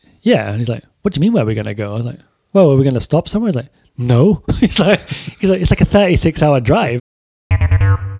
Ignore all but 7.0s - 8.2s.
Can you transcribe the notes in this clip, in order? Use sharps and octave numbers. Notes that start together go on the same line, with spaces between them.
F#2
F2
F#2
G2